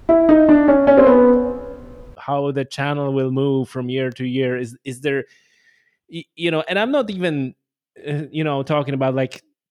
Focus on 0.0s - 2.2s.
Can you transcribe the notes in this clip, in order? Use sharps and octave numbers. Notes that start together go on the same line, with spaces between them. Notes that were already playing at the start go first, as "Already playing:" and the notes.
E4
D#4
D4
C#4
C#4
C4
B3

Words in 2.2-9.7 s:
how the channel will move from year to year. Is is there you know and I'm not even uh, you know talking about like